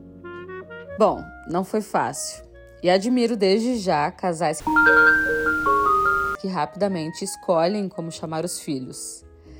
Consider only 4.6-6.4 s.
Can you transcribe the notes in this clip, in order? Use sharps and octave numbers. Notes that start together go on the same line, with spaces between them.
D#4 A#5
F6
A#4 C#5 G6
F6
D#4 G6
A#4 C#5
D#4 F6
G#4 C#5 C#6
G4 D#6
C#5 F6